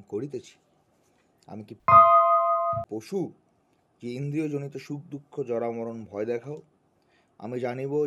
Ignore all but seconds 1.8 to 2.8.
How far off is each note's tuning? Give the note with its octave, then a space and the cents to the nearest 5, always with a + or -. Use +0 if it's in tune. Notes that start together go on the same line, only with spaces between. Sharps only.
E5 +40 C6 +0 D#6 +0